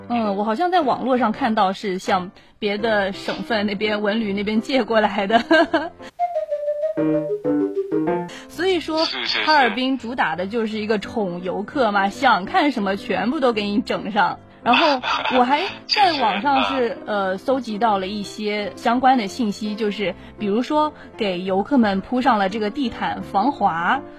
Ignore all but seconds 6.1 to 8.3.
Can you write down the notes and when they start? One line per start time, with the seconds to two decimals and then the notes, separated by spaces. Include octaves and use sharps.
6.19 F5
6.35 D#5
6.50 D5
6.66 D5
6.82 D#5
6.97 D#3 D5
7.13 D5
7.29 G#4
7.44 D3 B4
7.60 G4
7.75 G4
7.91 D#3 G#4
8.07 F3 B4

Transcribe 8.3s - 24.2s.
所以说哈尔滨主打的就是一个宠游客嘛，想看什么全部都给你整上。然后我还 在网上是呃搜集到了一些相关的信息，就是比如说给游客们铺上了这个地毯防滑，